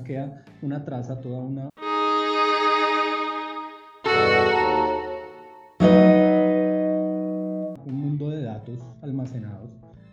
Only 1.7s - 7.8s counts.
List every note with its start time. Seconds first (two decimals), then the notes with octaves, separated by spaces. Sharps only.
1.80 D#4 G#4
4.06 E2 G2 B2 F#4 A4
4.51 D#2 A5 A#5
5.80 F#3 D#4 B4 D#5